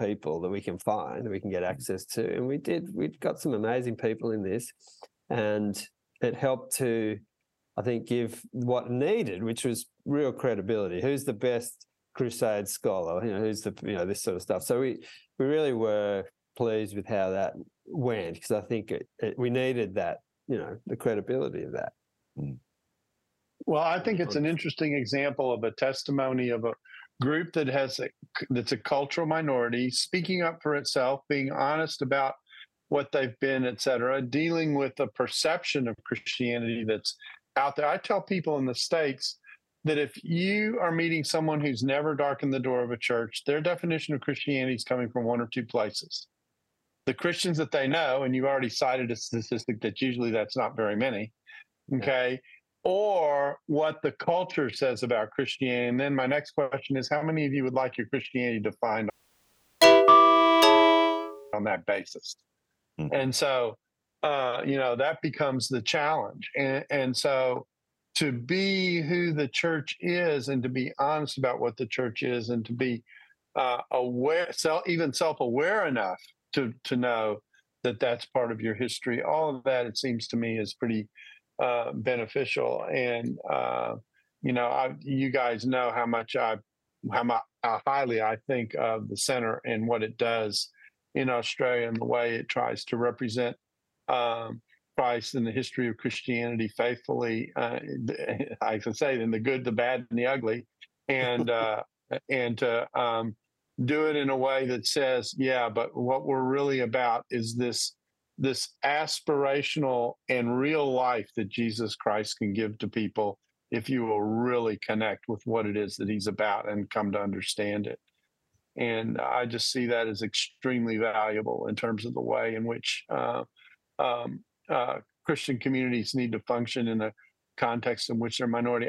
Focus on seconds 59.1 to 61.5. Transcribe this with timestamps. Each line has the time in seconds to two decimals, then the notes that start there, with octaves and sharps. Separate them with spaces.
59.82 E4 G4 B4 E5
60.08 E4 D6
60.62 G#4 C#5 A5